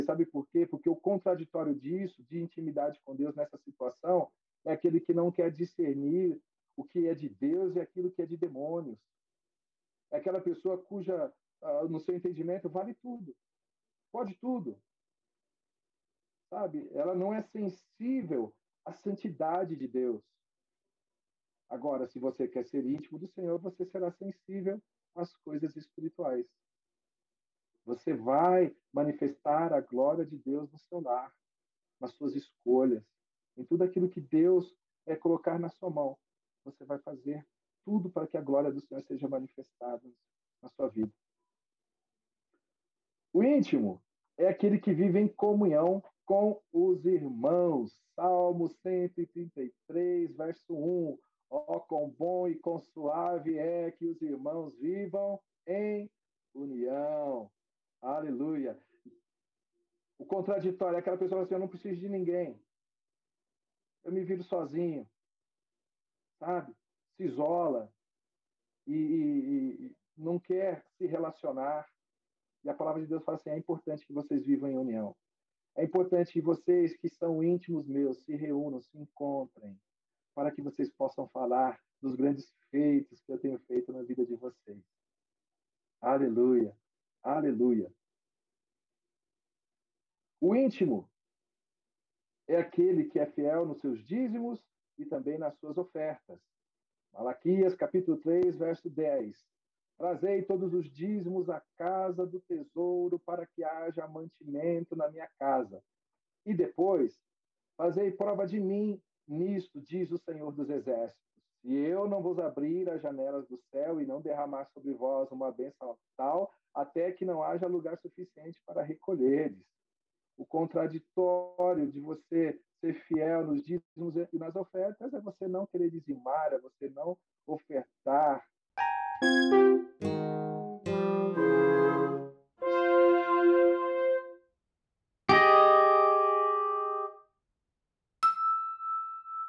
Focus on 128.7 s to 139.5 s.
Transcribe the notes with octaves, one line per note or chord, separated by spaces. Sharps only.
G5 G#5 A#5
C4 F4 G#6
G4
D#3 G#3 F#4
F3 G3
C#3 E3 E4 G#4 C5
F4 C5
G4 G#4 D#5
E6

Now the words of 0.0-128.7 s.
Sabe por quê? Porque o contraditório disso, de intimidade com Deus nessa situação, é aquele que não quer discernir o que é de Deus e aquilo que é de demônios. É aquela pessoa cuja, ah, no seu entendimento, vale tudo, pode tudo. Sabe? Ela não é sensível à santidade de Deus. Agora, se você quer ser íntimo do Senhor, você será sensível às coisas espirituais. Você vai manifestar a glória de Deus no seu lar, nas suas escolhas, em tudo aquilo que Deus é colocar na sua mão você vai fazer tudo para que a glória do Senhor seja manifestada na sua vida. O íntimo é aquele que vive em comunhão com os irmãos. Salmo 133, verso 1. Ó, oh, quão bom e quão suave é que os irmãos vivam em união. Aleluia. O contraditório é aquela pessoa assim: eu não preciso de ninguém. Eu me viro sozinho sabe? Se isola e, e, e não quer se relacionar. E a palavra de Deus fala assim: é importante que vocês vivam em união. É importante que vocês que são íntimos meus se reúnam, se encontrem, para que vocês possam falar dos grandes feitos que eu tenho feito na vida de vocês. Aleluia, aleluia. O íntimo é aquele que é fiel nos seus dízimos e também nas suas ofertas. Malaquias, capítulo 3, verso 10. Trazei todos os dízimos à casa do tesouro para que haja mantimento na minha casa. E depois, fazei prova de mim nisto, diz o Senhor dos Exércitos. Se eu não vos abrir as janelas do céu e não derramar sobre vós uma bênção tal, até que não haja lugar suficiente para recolheres. O contraditório de você ser fiel nos dízimos e nas ofertas é você não querer dizimar, é você não ofertar,